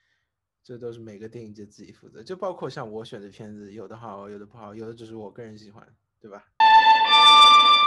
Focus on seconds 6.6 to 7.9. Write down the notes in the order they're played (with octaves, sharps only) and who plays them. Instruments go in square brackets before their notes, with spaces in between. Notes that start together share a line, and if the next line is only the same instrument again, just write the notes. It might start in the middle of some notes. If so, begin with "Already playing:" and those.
Already playing: [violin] A5
D6